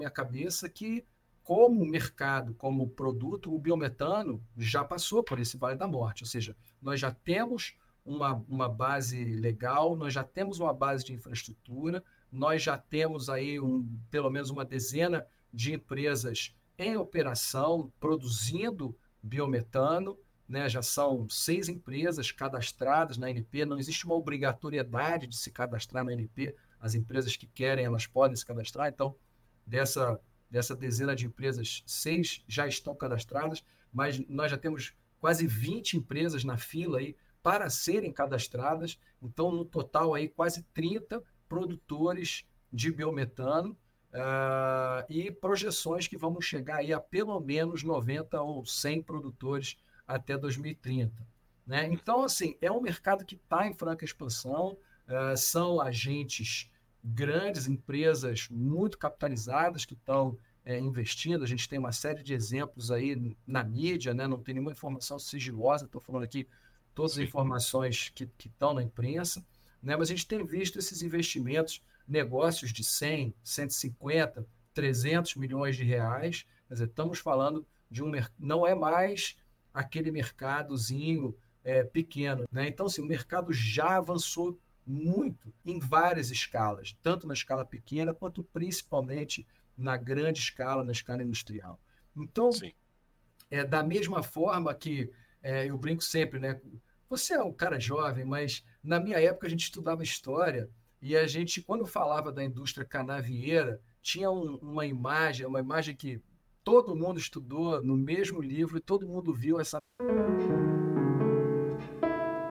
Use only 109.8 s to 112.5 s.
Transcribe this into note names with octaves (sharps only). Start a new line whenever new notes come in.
B3
A3
G#3
F#3
D#3
C#3
A3
E4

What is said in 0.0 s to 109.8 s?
minha cabeça que, como mercado, como produto, o biometano já passou por esse vale da morte. Ou seja, nós já temos uma, uma base legal, nós já temos uma base de infraestrutura, nós já temos aí um, pelo menos uma dezena de empresas em operação, produzindo biometano né, já são seis empresas cadastradas na NP, não existe uma obrigatoriedade de se cadastrar na NP, as empresas que querem, elas podem se cadastrar, então, dessa, dessa dezena de empresas, seis já estão cadastradas, mas nós já temos quase 20 empresas na fila aí para serem cadastradas, então, no total, aí, quase 30 produtores de biometano, uh, e projeções que vamos chegar aí a pelo menos 90 ou 100 produtores até 2030. Né? Então, assim, é um mercado que está em franca expansão, uh, são agentes grandes, empresas muito capitalizadas que estão é, investindo. A gente tem uma série de exemplos aí na mídia, né? não tem nenhuma informação sigilosa, estou falando aqui todas as informações que, que estão na imprensa, né? mas a gente tem visto esses investimentos, negócios de 100, 150, 300 milhões de reais. Quer dizer, estamos falando de um não é mais aquele mercadozinho é, pequeno. Né? Então, assim, o mercado já avançou muito em várias escalas, tanto na escala pequena quanto principalmente na grande escala, na escala industrial. Então, é da mesma forma que é, eu brinco sempre, né? Você é um cara jovem, mas na minha época a gente estudava história e a gente, quando falava da indústria canavieira, tinha um, uma imagem, uma imagem que todo mundo estudou no mesmo livro e todo mundo viu essa